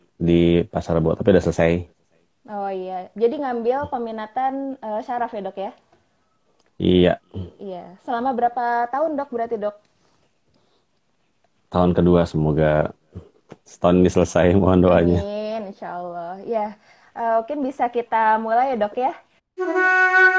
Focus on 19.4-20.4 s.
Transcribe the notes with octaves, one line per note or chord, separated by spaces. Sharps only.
F#4
E4
F#4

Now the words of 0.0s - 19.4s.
di Pasar Rebo, tapi udah selesai. Oh iya, jadi ngambil peminatan uh, syaraf ya dok ya? Iya. Iya. Selama berapa tahun dok berarti dok? Tahun kedua semoga setahun ini selesai mohon doanya. Amin, insya Allah. Ya, uh, mungkin bisa kita mulai ya dok ya.